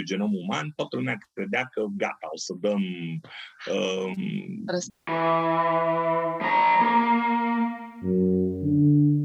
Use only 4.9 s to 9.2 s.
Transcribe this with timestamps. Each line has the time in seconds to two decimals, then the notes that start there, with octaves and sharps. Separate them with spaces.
5.09 E3
6.41 F3 A#5
6.81 A#3
8.03 F#2
8.63 D3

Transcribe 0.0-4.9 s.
genom uman, toată lumea credea că gata, o să dăm um,